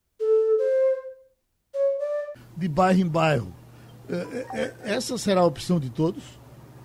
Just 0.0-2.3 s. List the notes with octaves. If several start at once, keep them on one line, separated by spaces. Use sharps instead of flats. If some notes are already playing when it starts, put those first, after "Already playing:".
A4
C5
C#5
D5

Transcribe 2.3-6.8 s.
de bairro em bairro. É, é, é essa será a opção de todos?